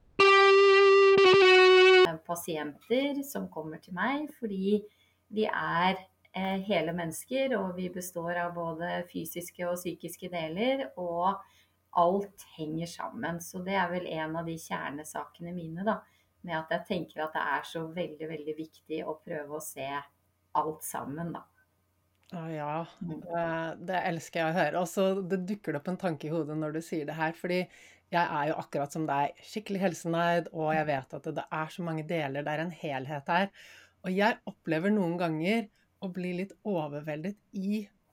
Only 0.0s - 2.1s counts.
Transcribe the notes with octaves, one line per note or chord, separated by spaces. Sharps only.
G4
G4
F#4
G4
F#4